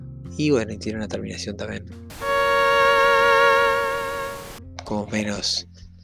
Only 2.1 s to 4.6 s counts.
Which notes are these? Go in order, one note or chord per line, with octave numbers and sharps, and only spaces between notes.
A#4 C#5